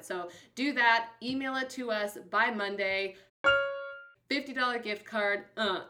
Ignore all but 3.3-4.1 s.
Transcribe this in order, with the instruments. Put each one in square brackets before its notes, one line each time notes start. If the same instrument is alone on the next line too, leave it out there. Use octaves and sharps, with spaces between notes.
[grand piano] C#5 F6 F7